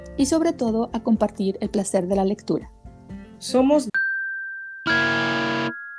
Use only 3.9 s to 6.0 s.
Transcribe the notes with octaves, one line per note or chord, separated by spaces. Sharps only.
G6
A#3 E4 F6 G#6